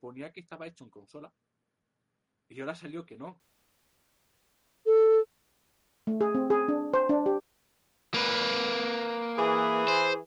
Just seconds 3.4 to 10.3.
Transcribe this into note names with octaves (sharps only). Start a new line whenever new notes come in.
A4
A3
G#4
C4
G#4
D4
C5
D4
G4
A#3 B4
E3 G#4
C5